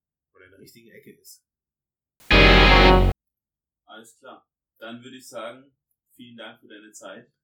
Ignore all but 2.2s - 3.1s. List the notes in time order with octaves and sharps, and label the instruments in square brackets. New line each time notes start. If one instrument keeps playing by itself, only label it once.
[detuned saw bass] F#1 [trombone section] D#3 F#3 G3 [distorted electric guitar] C4 G#4
[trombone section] G#1 A#2 F#3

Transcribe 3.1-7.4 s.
Alles klar. Dann würde ich sagen, vielen Dank für deine Zeit.